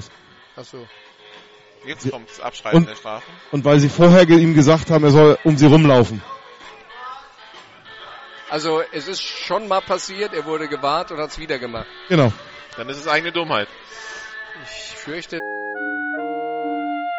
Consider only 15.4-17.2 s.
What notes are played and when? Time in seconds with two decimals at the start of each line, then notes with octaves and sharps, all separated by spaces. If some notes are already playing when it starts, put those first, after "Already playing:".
Already playing: G#2 G#5
15.72 D4 F#5
16.12 D#5
16.17 D#3 F5
16.61 D4